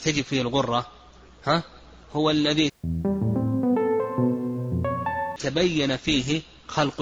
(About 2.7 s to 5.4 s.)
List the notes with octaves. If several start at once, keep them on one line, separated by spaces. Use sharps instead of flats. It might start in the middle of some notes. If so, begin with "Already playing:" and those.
E2
G3
A2
C4
B3
A4
C5
B2
F2
C#5
A5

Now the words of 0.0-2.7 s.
تجب فيه الغرة ها هو الذي